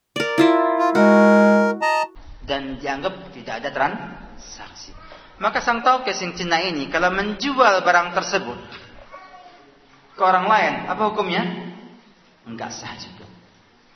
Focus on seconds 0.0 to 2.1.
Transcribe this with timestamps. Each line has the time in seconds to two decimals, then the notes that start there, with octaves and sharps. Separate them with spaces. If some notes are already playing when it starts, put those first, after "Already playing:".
0.16 A#4 D5
0.38 E4 F4 E5
0.79 F4
0.95 G#3 F#4 A#4
1.82 D#5 A5 A#5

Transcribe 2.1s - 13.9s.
dan dianggap tidak ada transaksi. Maka sang tahu kesing Cina ini kalau menjual barang tersebut ke orang lain, apa hukumnya? Enggak sah juga.